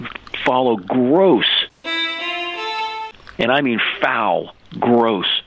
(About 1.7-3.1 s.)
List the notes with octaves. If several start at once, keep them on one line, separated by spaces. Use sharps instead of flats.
E4
F4
A4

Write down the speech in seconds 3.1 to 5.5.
and I mean foul, gross